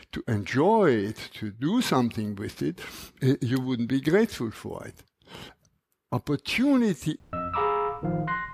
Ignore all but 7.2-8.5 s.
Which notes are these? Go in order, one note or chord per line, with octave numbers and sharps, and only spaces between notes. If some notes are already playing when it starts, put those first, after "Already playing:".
F2 D#5 E6
G#4 F5 A#5 B5 D6 E6
A1 D#3 F3 F5
C6 F#6 A#6 C7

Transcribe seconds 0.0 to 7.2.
to enjoy it, to do something with it, eh, you wouldn't be grateful for it. Opportunity